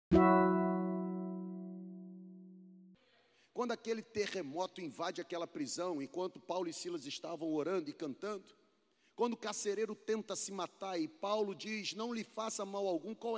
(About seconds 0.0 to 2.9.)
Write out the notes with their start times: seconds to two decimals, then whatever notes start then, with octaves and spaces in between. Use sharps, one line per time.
0.12 F#3 E4 F#4 E5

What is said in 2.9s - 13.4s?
Quando aquele terremoto invade aquela prisão, enquanto Paulo e Silas estavam orando e cantando, Quando o carcereiro tenta se matar e Paulo diz: Não lhe faça mal algum, qual